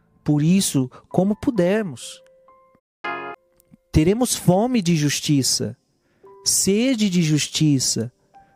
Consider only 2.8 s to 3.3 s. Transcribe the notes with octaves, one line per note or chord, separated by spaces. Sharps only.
F#2 C#3 F4 G#4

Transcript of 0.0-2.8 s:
por isso como pudermos.